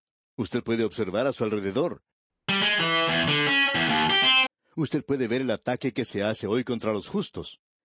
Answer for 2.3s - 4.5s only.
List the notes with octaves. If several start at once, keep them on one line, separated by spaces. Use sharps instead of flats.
G3
G#3
E3
E2
D3
C#4
E2
D#2
G4
C4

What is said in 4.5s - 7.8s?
Usted puede ver el ataque que se hace hoy contra los justos.